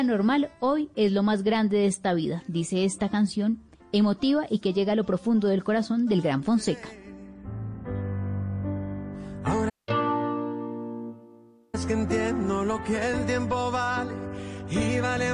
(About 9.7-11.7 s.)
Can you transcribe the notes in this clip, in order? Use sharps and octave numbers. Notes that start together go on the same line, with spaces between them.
A#2 D4